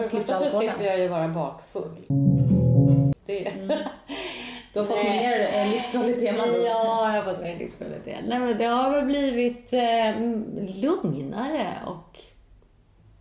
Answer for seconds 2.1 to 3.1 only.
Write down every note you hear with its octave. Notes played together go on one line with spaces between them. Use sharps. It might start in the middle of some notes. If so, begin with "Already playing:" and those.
Already playing: C#3
E1
E1
C#3